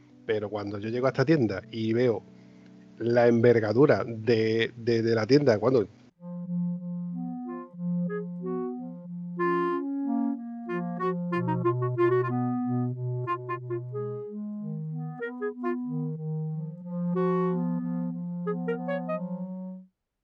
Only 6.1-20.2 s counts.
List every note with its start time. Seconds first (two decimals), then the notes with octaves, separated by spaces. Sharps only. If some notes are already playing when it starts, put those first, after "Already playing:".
6.14 F3
6.47 F3
6.79 F3
7.11 B3
7.43 F3 F4
7.76 F3
8.08 F3 G#4
8.40 B3 F#4
8.73 F3
9.06 F3
9.38 C#4 F4
9.70 C#4
10.03 A#3
10.35 A#3
10.67 F3 F4
10.99 F3 F#4
11.32 B2 F4
11.48 D#4
11.64 B2 F4
11.81 F#4
11.97 B2 F4
12.10 F#4
12.22 F4
12.30 B3
12.62 B2
12.94 B2
13.27 B2 F4
13.47 F4
13.59 B2
13.70 F4
13.91 G#3 G#4
14.24 G#3
14.56 D#3
14.89 B3
15.20 B3 A#4
15.42 G#4
15.53 B3
15.64 F4
15.85 D#3
16.17 D#3
16.50 F3
16.83 F3
17.15 F3 F#4
17.47 B3
17.80 F3
18.12 F3
18.44 B3 G#4
18.66 A#4
18.77 F3
18.87 C#5
19.09 F#3 D#5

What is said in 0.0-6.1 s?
pero cuando yo llego a esta tienda y veo la envergadura de, de la tienda, cuando